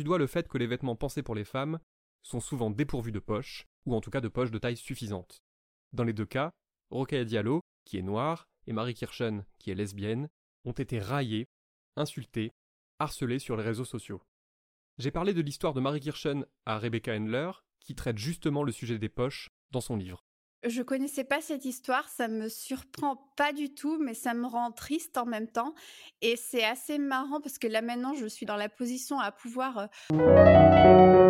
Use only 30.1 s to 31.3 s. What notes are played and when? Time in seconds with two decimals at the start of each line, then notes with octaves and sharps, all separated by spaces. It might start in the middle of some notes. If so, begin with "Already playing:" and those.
Already playing: D#3
30.19 B4
30.26 F#2 C#5
30.37 D#5
30.46 E5
30.55 D#3 F#5
30.72 E5
30.77 F#5
30.84 F#3
30.99 F#5
31.13 F#3